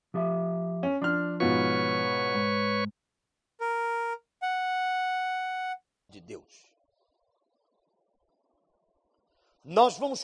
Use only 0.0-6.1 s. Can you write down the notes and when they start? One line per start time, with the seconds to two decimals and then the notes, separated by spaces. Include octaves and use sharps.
0.14 F3 G4 E5
0.83 C#4
1.02 F3 D4 F6
1.40 G#2 B2 F4 B4 C#5 C#6
2.34 G#2
3.61 A#4
4.42 F#5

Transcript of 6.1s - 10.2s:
de Deus. Nós vamos